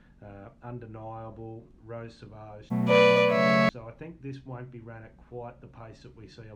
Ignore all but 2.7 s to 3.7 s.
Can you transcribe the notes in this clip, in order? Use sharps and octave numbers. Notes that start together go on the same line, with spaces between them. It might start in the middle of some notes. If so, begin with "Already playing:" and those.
Already playing: B2 F#3 A3
B4 D5
C#3 F#3 A3 C#5 E5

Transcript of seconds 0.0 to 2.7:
Uh, undeniable, Rose Sauvage.